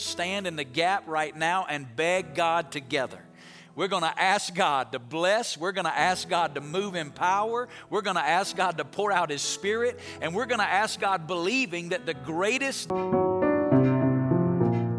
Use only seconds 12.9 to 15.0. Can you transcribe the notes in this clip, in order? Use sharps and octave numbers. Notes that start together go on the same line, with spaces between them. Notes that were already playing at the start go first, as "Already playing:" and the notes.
Already playing: F#3
F#3
D4
C3
C3
F3
A#2